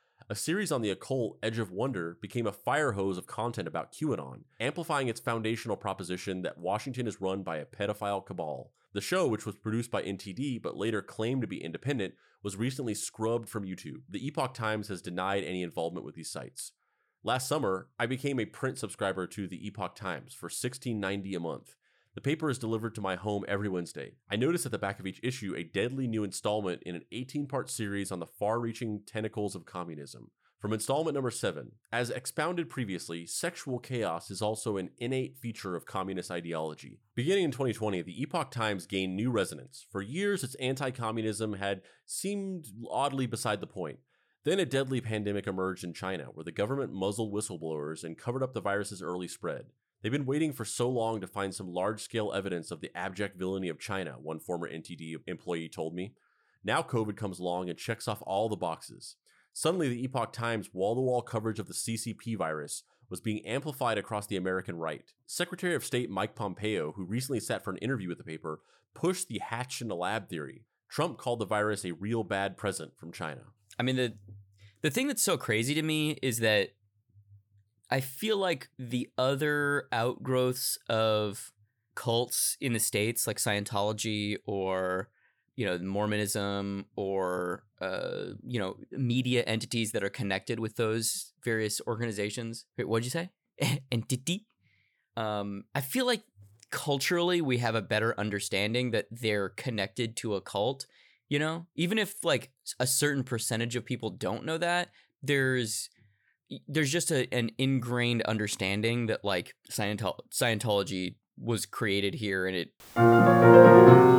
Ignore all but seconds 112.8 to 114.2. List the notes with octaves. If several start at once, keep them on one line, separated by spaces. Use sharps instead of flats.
A#2 F5
F5
F3
C#5
A#2 A#4
C5
F3 A#4
F#4
C3 F#4